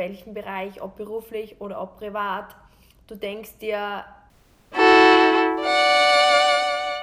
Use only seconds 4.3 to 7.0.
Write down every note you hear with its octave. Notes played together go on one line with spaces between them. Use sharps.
E4 F#4 A4
D5 F#5